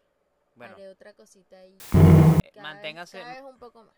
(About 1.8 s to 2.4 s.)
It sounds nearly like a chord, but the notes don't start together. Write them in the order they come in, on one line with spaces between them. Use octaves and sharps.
F#2 D#3 E3